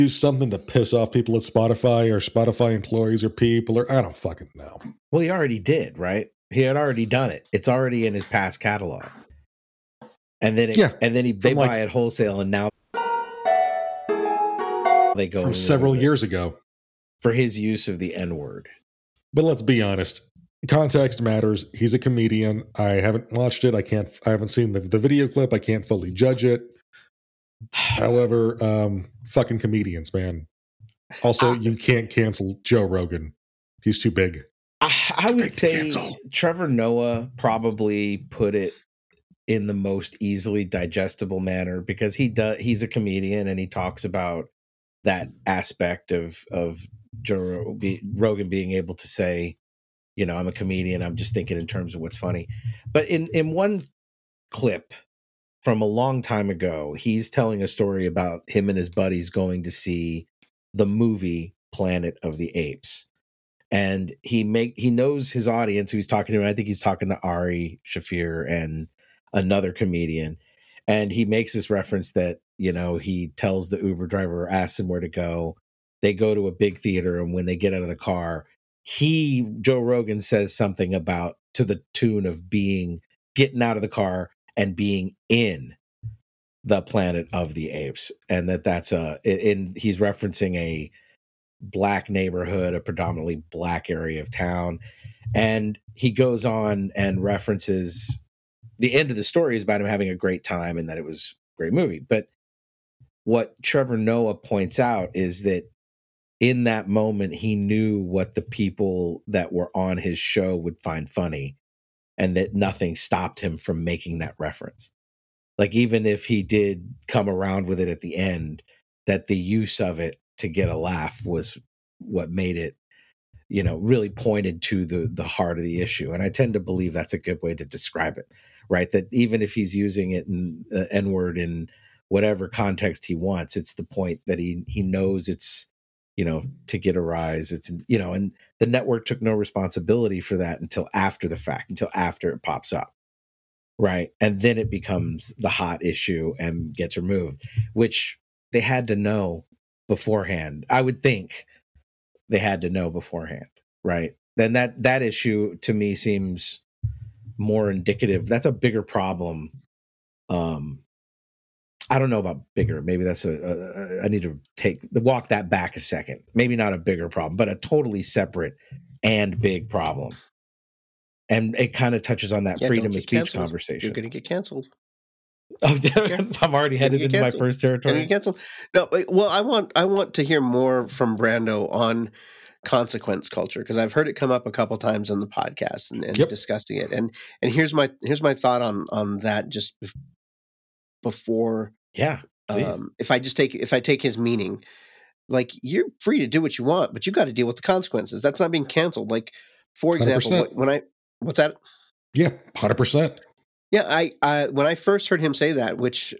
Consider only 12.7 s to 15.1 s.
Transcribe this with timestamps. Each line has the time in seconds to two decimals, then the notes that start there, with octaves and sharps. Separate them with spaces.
12.94 A#4 B4 A#5
13.45 D5 E5 F#5
14.09 E4 G#4 A4
14.25 G#5
14.59 F#4 G#4 A#4
14.85 F#4 B4 F5 F#5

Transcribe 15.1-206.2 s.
they go From several years ago. for his use of the N word. But let's be honest. Context matters. He's a comedian. I haven't watched it. I can't I haven't seen the, the video clip. I can't fully judge it. However, um, fucking comedians, man. Also, Ah. you can't cancel Joe Rogan. He's too big. I, I would Big say. Trevor Noah probably put it in the most easily digestible manner because he does. He's a comedian and he talks about that aspect of of Joe be, Rogan being able to say, you know, I'm a comedian. I'm just thinking in terms of what's funny. But in in one clip from a long time ago, he's telling a story about him and his buddies going to see the movie Planet of the Apes. And he make he knows his audience who he's talking to. And I think he's talking to Ari Shaffir and another comedian. And he makes this reference that, you know, he tells the Uber driver, asks him where to go. They go to a big theater, and when they get out of the car, he, Joe Rogan, says something about to the tune of being getting out of the car and being in the planet of the apes and that that's a in he's referencing a black neighborhood a predominantly black area of town and he goes on and references the end of the story is about him having a great time and that it was a great movie but what trevor noah points out is that in that moment he knew what the people that were on his show would find funny and that nothing stopped him from making that reference. Like even if he did come around with it at the end that the use of it to get a laugh was what made it you know really pointed to the the heart of the issue. And i tend to believe that's a good way to describe it right? That even if he's using it in uh, n word in whatever context he wants it's the point that he he knows it's you know to get a rise it's you know and the network took no responsibility for that until after the fact until after it pops up right and then it becomes the hot issue and gets removed which they had to know beforehand i would think they had to know beforehand right then that that issue to me seems more indicative. That's a bigger problem. Um, I don't know about bigger. Maybe that's a, a. I need to take walk that back a second. Maybe not a bigger problem, but a totally separate and big problem. And it kind of touches on that Yeah, freedom of speech canceled. conversation. You're going to get canceled. Oh, I'm already headed into my first territory. get canceled. No, well, I want I want to hear more from Brando on consequence culture because I've heard it come up a couple times on the podcast and, and Yep. discussing it. And and here's my here's my thought on on that just before Yeah, um, if I just take if I take his meaning, like you're free to do what you want, but you got to deal with the consequences. That's not being canceled. Like for example, 100%. when I what's that? Yeah, hundred percent. Yeah, I, I when I first heard him say that, which